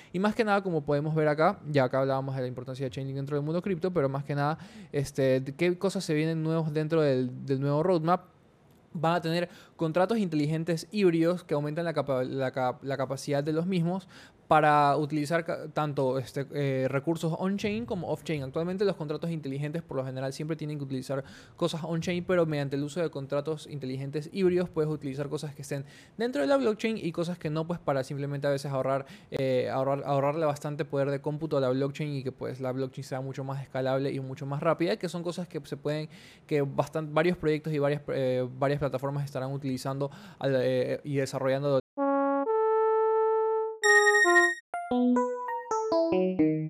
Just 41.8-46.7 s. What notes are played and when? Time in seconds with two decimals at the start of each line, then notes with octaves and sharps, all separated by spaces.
41.99 C#4
42.47 A4
43.83 G#4 A#6
44.25 F4
44.74 F5
44.91 B3
45.16 B4
45.48 A#5
45.71 A4
45.92 E4
46.12 F#3
46.39 D#3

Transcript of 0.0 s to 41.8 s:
Y más que nada, como podemos ver acá, ya acá hablábamos de la importancia de Chainlink dentro del mundo cripto, pero más que nada, este, qué cosas se vienen nuevos dentro del, del nuevo roadmap van a tener contratos inteligentes híbridos que aumentan la, la, la, capacidad de los mismos para utilizar tanto este, eh, recursos on-chain como off-chain. Actualmente los contratos inteligentes por lo general siempre tienen que utilizar cosas on-chain, pero mediante el uso de contratos inteligentes híbridos puedes utilizar cosas que estén dentro de la blockchain y cosas que no, pues para simplemente a veces ahorrar, eh, ahorrar ahorrarle bastante poder de cómputo a la blockchain y que pues la blockchain sea mucho más escalable y mucho más rápida, que son cosas que se pueden, que bastante, varios proyectos y varias, eh, varias plataformas estarán utilizando y desarrollando a lo